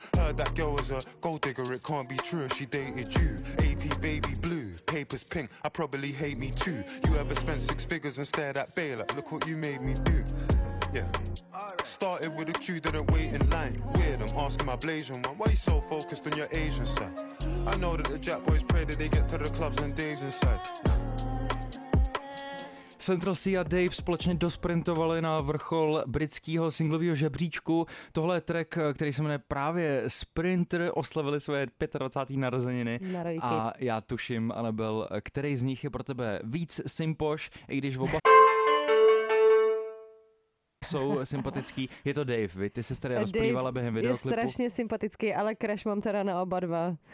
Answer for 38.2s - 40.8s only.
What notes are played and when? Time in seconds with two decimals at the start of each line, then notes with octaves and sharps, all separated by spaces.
38.25 A3 C5 C6
38.47 A3
38.67 D4
38.88 A3
39.08 A3
39.29 A3
39.50 A3